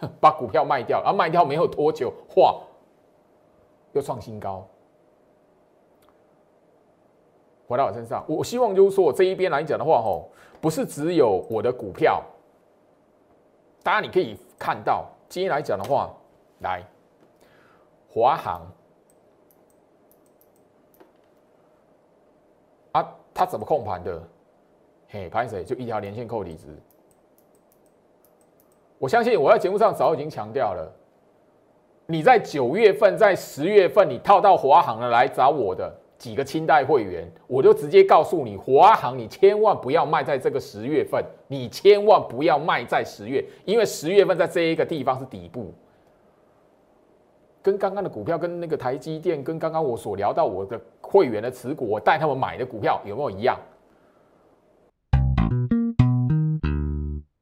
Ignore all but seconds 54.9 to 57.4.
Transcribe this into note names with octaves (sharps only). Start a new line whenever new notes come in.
C2
A1
B2
A#3
B2
D#3
D2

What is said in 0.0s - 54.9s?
把股票卖掉，然后卖掉没有多久，哇，又创新高。回到我身上，我希望就是说我这一边来讲的话，吼，不是只有我的股票。大家你可以看到，今天来讲的话，来华航啊，它怎么控盘的？嘿，盘谁就一条连线扣底值。我相信我在节目上早已经强调了，你在九月份、在十月份，你套到华航的来找我的。几个清代会员，我就直接告诉你，华航你千万不要卖在这个十月份，你千万不要卖在十月，因为十月份在这一个地方是底部，跟刚刚的股票，跟那个台积电，跟刚刚我所聊到我的会员的持股，我带他们买的股票有没有一样？